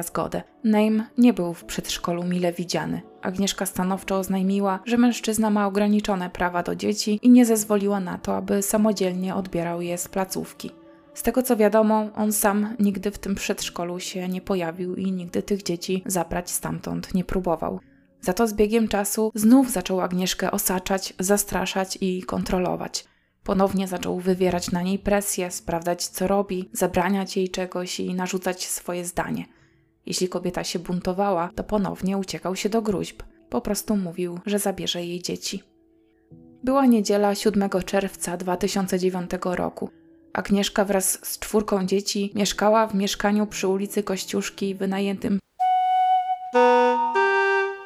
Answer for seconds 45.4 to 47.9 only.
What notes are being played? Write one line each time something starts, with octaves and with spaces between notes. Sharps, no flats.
F#5
B3 A#5
G4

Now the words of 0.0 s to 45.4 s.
zgodę. Name nie był w przedszkolu mile widziany. Agnieszka stanowczo oznajmiła, że mężczyzna ma ograniczone prawa do dzieci i nie zezwoliła na to, aby samodzielnie odbierał je z placówki. Z tego co wiadomo, on sam nigdy w tym przedszkolu się nie pojawił i nigdy tych dzieci zabrać stamtąd nie próbował. Za to z biegiem czasu znów zaczął Agnieszkę osaczać, zastraszać i kontrolować. Ponownie zaczął wywierać na niej presję, sprawdzać co robi, zabraniać jej czegoś i narzucać swoje zdanie. Jeśli kobieta się buntowała, to ponownie uciekał się do gruźb. Po prostu mówił, że zabierze jej dzieci. Była niedziela 7 czerwca 2009 roku. Agnieszka wraz z czwórką dzieci mieszkała w mieszkaniu przy ulicy Kościuszki wynajętym